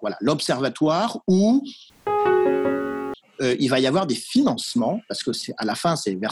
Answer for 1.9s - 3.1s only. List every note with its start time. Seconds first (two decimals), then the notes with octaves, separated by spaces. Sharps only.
2.07 G#4
2.25 F#4
2.46 C#4
2.65 C#4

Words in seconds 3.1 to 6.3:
euh, il va y avoir des financements, parce que c'est à la fin, c'est vers